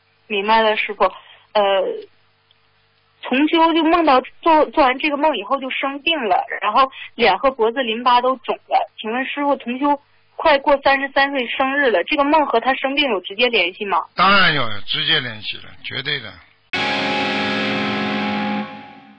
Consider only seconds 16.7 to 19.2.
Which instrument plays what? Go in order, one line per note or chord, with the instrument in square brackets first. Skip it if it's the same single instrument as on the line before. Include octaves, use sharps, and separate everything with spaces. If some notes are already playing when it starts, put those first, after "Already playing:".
[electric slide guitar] G#3 C4 C#4 F#4